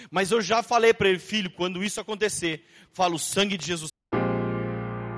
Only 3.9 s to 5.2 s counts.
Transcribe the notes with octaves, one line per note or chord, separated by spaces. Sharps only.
A#1 A#2 G#3 C4 G4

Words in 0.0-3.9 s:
Mas eu já falei para ele, filho, quando isso acontecer, fala, o sangue de Jesus